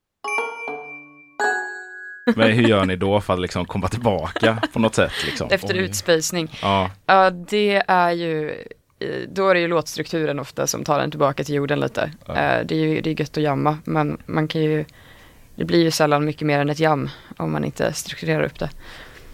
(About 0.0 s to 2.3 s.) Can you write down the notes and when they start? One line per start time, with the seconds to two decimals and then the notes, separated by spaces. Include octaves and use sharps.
0.24 G#4 C#6 D7
0.38 A#4
0.68 D3
1.40 F#4 G#4 F#6 G#6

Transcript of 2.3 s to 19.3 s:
Men hur gör ni då för att liksom komma tillbaka på något sätt? Liksom? Efter Oj. utspacning. Ja, Ja, det är ju, då är det ju låtstrukturen ofta som tar en tillbaka till jorden lite. Ja. Eh, Det är ju det är gött att jamma, men man kan ju, det blir ju sällan mycket mer än ett jam om man inte strukturerar upp det.